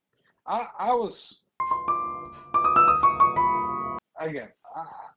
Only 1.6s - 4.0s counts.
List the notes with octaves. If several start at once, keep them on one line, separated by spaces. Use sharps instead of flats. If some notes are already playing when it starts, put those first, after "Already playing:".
Already playing: C6
C6
D6
D6
D#6
E6
D#6
C#6
C#6
B5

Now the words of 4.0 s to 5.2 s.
again. I.